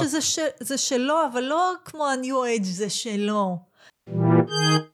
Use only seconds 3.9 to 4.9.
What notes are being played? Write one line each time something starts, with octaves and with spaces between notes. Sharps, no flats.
A#2 E3 G3
D#3 G#4 G6